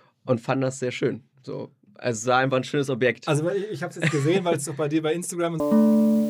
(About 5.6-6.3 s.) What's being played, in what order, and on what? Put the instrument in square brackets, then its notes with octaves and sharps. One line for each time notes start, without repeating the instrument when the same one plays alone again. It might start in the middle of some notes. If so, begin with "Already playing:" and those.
Already playing: [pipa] D3
[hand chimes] A3